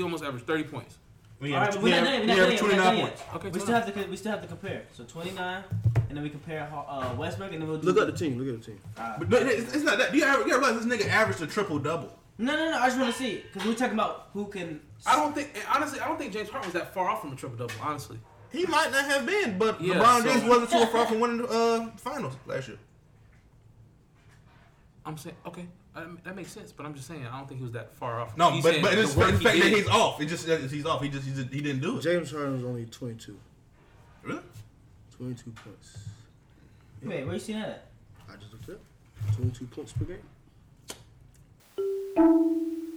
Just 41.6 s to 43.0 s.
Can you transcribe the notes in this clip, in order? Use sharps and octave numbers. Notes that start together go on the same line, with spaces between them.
G4
D#4 E4 E5 F5 A5